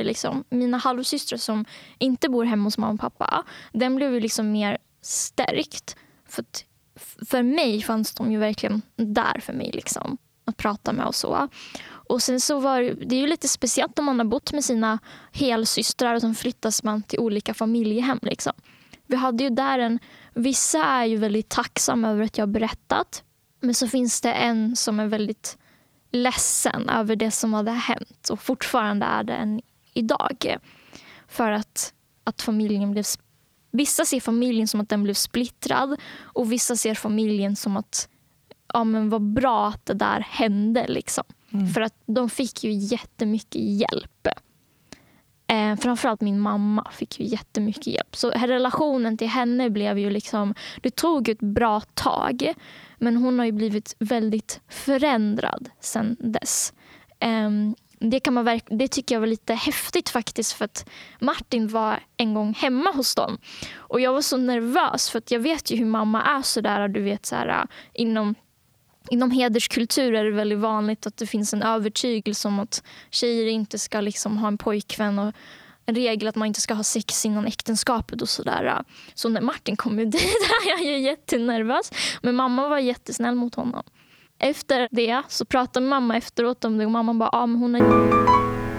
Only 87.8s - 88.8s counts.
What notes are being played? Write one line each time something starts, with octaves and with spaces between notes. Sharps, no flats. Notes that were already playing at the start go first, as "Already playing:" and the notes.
Already playing: A2 G#3 B3
D6
D6
B5
C#6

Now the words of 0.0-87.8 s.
Liksom. Mina halvsystrar som inte bor hemma hos mamma och pappa, den blev ju liksom mer stärkt. För, för mig fanns de ju verkligen där för mig. Liksom, att prata med och så. Och sen så var det är ju lite speciellt om man har bott med sina helsystrar och sen flyttas man till olika familjehem. Liksom. Vi hade ju där en, vissa är ju väldigt tacksamma över att jag har berättat. Men så finns det en som är väldigt ledsen över det som hade hänt och fortfarande är det än idag. För att, att familjen blev... Vissa ser familjen som att den blev splittrad och vissa ser familjen som att ja, men vad bra att det där hände. Liksom. Mm. För att de fick ju jättemycket hjälp. Eh, framförallt min mamma fick ju jättemycket hjälp. Så relationen till henne blev ju liksom, det tog ett bra tag. Men hon har ju blivit väldigt förändrad sen dess. Eh, det, kan man det tycker jag var lite häftigt faktiskt för att Martin var en gång hemma hos dem. Och jag var så nervös för att jag vet ju hur mamma är sådär, du vet så här, inom Inom hederskultur är det väldigt vanligt att det finns en övertygelse om att tjejer inte ska liksom ha en pojkvän och en regel att man inte ska ha sex innan äktenskapet och sådär. Så när Martin kom dit var jag jättenervös. Men mamma var jättesnäll mot honom. Efter det så pratade mamma efteråt om det och mamma bara, ah, men hon har